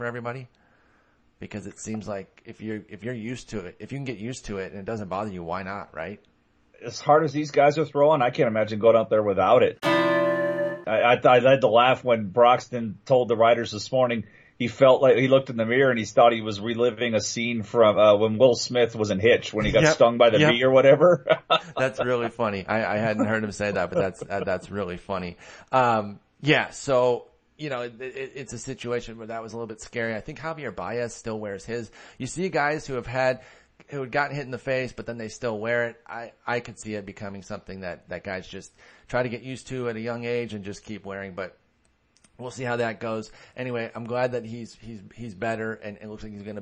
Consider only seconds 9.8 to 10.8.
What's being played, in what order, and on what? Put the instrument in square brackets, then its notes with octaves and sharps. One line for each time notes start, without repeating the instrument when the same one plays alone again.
[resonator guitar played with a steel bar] C3 F3 E4 [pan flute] D5